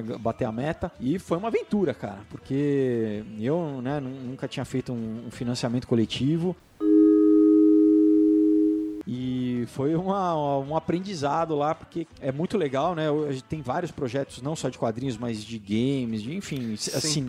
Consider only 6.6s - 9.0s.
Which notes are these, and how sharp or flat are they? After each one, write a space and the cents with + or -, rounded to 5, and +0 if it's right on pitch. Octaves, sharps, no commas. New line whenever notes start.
D#4 +10 G#4 +0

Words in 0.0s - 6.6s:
Bater a meta. E foi uma aventura, cara. Porque eu, né, nu- nunca tinha feito um, um financiamento coletivo.